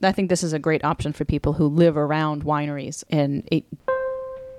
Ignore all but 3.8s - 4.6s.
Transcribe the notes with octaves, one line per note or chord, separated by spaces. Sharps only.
C5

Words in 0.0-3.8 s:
I think this is a great option for people who live around wineries and it